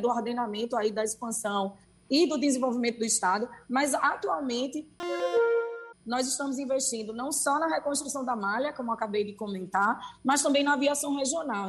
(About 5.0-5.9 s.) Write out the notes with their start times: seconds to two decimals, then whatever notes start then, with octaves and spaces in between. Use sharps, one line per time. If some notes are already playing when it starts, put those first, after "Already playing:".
Already playing: F4
5.08 C#5
5.19 C5
5.32 A#4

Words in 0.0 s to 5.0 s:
do ordenamento aí da expansão e do desenvolvimento do estado, mas atualmente